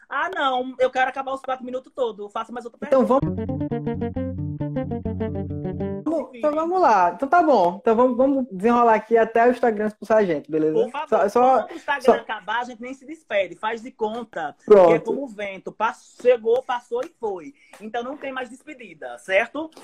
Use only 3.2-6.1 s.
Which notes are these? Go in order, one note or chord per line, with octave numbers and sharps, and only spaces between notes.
D#3
F#2 F#3
A3
D3 C4
D4
D3 A#3
A#3
F#2
A#3
F#2 C4
D3
D3 D4
C4
F#2
A#3
F#2 A3
A3
D3
G3
D3
F#3
F#2
G3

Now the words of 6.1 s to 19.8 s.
Então vamos, então vamos lá. Então tá bom. Então vamos, vamos desenrolar aqui até o Instagram expulsar a gente, beleza? Por favor, só, só, quando o Instagram só... acabar, a gente nem se despede. Faz de conta. Pronto. Que é como o vento. Passou, chegou, passou e foi. Então não tem mais despedida, certo?